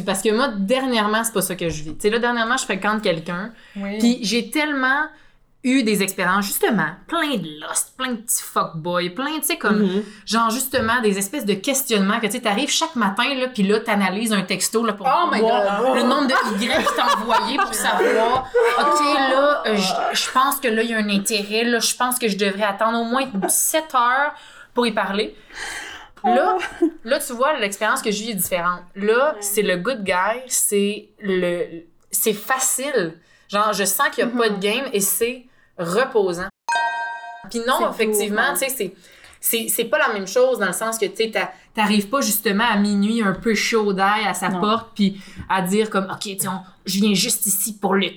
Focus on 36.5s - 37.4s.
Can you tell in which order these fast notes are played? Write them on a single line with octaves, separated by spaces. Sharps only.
A#5 G6 F5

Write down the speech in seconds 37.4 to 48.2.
Puis non, effectivement, tu sais, c'est, c'est, c'est pas la même chose dans le sens que, tu t'arrives pas justement à minuit un peu chaud d'ail à sa Non. porte, puis à dire comme, OK, tu sais, on- je viens juste ici pour le